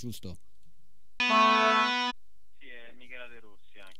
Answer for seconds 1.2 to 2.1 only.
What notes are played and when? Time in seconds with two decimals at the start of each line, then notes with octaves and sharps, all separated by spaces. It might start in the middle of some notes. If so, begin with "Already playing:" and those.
Already playing: B3
1.30 A3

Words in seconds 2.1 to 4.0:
Michela De Rossi anche.